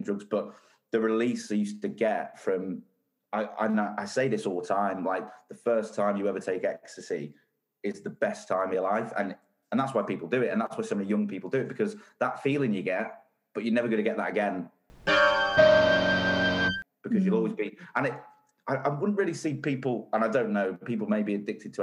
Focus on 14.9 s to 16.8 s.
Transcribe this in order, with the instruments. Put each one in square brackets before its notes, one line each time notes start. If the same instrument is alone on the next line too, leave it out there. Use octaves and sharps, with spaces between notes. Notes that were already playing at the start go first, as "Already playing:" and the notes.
[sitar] G2 C#5 D5 [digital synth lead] G6
[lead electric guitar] F#2 A#2 [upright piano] D#5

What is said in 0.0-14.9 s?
drugs. But the release I used to get from, I, I, I say this all the time, like the first time you ever take ecstasy is the best time of your life. And, and that's why people do it. And that's why so many young people do it because that feeling you get, but you're never going to get that again